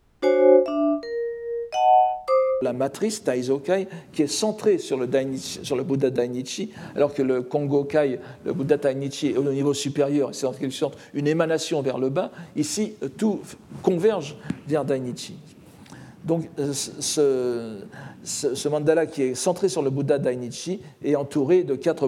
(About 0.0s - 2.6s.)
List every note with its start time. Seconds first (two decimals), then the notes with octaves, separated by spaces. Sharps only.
0.22 D4 F#4 C5 C#5 G#5
0.66 D4 E5
1.03 A#4
1.73 D#5 F#5 A5
2.28 C5 D6 D#6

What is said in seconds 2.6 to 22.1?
la matrice, Taizokai, qui est centré sur le, Bouddha Dainichi, alors que le Kongokai, le Bouddha Dainichi, est au niveau supérieur, c'est en quelque sorte une émanation vers le bas. Ici, tout converge vers Dainichi. Donc euh, ce, ce, mandala qui est centré sur le Bouddha Dainichi est entouré de quatre